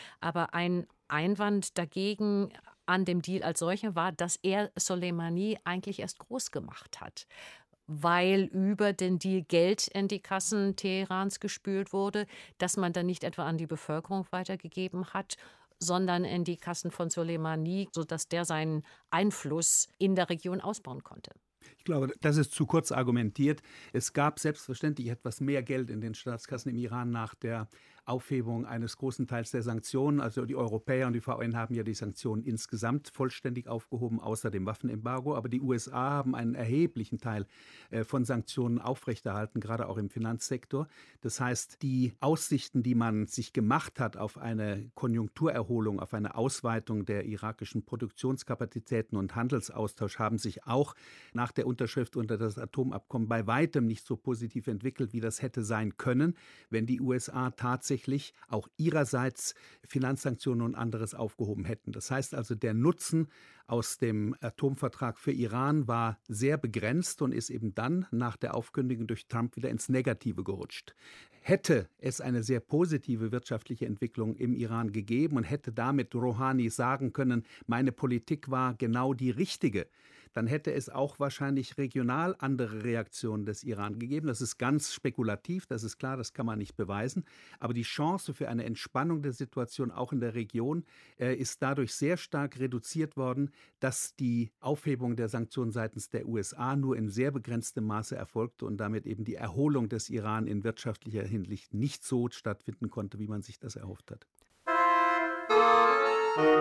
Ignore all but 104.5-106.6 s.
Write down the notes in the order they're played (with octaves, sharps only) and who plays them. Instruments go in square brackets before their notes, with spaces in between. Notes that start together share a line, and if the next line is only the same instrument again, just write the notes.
[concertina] E4 F4 C5
[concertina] A#3 F4 D#6 [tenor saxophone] A4
[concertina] C#4
A#5 F6
[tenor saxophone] D#3 [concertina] F#4 D#5